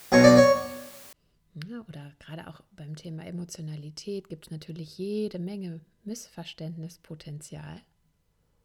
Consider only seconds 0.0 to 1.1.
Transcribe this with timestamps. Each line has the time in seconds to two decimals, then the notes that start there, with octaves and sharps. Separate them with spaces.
0.12 B1 B2 C#5
0.24 D5
0.37 C#5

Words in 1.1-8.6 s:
Oder gerade auch beim Thema Emotionalität gibt es natürlich jede Menge Missverständnispotenzial,